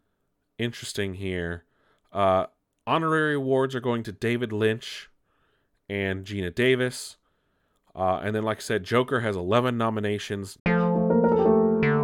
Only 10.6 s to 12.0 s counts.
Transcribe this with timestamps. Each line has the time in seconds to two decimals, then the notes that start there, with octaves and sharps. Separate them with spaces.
10.66 F3 A3 A4
10.95 A3 A4
11.10 A#3 A#4
11.24 A#4
11.32 A4
11.39 G4
11.45 A3 A4
11.83 D3